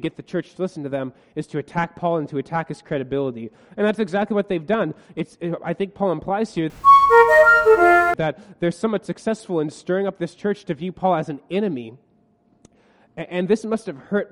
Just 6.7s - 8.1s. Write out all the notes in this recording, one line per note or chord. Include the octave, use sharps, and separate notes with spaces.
C#6
A#4
D#5
F6
A4
F4